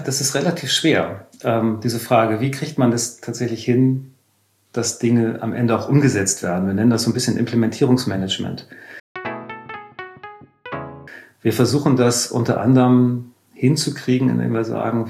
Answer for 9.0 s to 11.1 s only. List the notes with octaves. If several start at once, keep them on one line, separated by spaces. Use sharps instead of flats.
F#4
B2 A3 E4 G#4
A4
A4
G#4
F#4
G#4
B4
E2 C#3 G#3 C#4 E4 C#5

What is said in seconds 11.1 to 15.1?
Wir versuchen das unter anderem hinzukriegen, indem wir sagen,